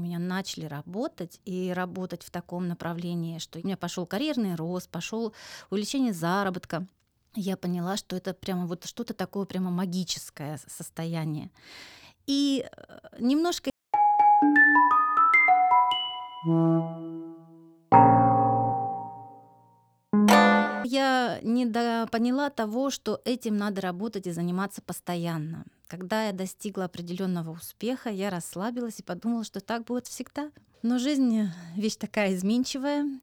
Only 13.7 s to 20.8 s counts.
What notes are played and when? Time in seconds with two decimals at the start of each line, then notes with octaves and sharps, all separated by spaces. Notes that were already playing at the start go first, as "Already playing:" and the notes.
13.94 G#5
14.19 G#5
14.42 D4
14.56 A6
14.75 B5
14.91 D#6
15.17 E6
15.34 C7
15.48 F#5
15.71 B5
15.91 F#7
16.43 E3
17.92 A#1 C#3 G5 A#5
20.13 G#3
20.28 F3 B3 D4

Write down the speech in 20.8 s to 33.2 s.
я не поняла того, что этим надо работать и заниматься постоянно. Когда я достигла определенного успеха, я расслабилась и подумала, что так будет всегда. Но жизнь— вещь такая изменчивая.